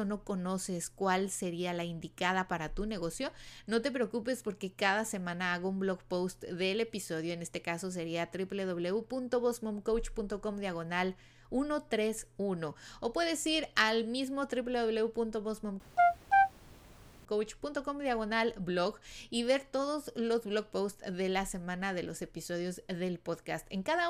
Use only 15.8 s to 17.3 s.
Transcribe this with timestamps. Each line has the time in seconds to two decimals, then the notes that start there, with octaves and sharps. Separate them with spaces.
15.98 F5
16.32 G5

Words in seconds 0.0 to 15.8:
no conoces cuál sería la indicada para tu negocio, no te preocupes porque cada semana hago un blog post del episodio. En este caso sería www.bosmomcoach.com diagonal 131 o puedes ir al mismo www.bossmomcoach